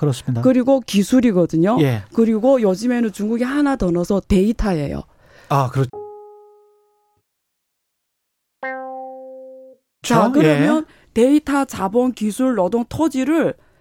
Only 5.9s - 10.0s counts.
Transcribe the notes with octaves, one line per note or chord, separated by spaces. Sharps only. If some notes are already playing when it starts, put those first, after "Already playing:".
G#4
C4